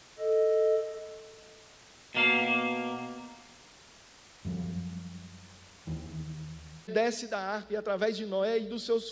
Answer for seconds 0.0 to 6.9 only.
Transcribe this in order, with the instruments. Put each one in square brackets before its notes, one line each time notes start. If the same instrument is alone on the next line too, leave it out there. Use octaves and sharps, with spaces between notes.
[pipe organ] A4 D#5
[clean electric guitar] B2 A#3 F5
[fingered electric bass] F#2 F3 G3
D#2 D#3 E3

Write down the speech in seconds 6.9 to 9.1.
desce da arca e através de Noé e dos seus